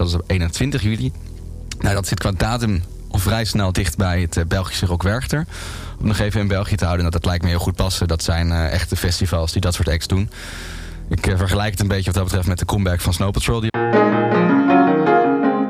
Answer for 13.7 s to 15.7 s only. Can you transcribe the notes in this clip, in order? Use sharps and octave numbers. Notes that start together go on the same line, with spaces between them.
A#2
G#3 D#4 G#4
A#2
F3 G#3
C#3
F#3 C#4 F4
D#3
A#3 F4 G#4
C#3
G#3 C4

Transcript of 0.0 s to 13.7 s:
Dat is op 21 juli. Nou, dat zit qua datum vrij snel dicht bij het Belgische Rock Werchter. Om nog even in België te houden. Dat, dat lijkt me heel goed passen. Dat zijn echte festivals die dat soort acts doen. Ik vergelijk het een beetje wat dat betreft met de comeback van Snow Patrol die